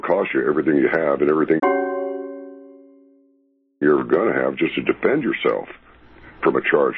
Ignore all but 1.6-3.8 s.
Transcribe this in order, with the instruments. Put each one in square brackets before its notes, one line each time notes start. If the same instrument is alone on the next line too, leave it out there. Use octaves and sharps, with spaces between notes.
[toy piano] C#4 F#4 G4 C#5 F#5 C6